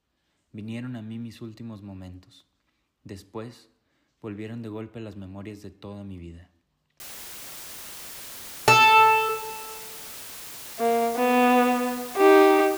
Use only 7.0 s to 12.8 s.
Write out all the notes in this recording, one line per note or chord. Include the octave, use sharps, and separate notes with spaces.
A4
A#3
B3
D#4 G4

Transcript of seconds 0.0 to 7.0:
Vinieron a mí mis últimos momentos. Después volvieron de golpe las memorias de toda mi vida.